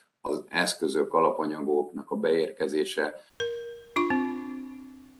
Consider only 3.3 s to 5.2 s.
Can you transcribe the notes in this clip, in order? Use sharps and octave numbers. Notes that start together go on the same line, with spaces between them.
A#4
D4 F4 C#6
C4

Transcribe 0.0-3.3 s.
Az eszközök, alapanyagoknak a beérkezése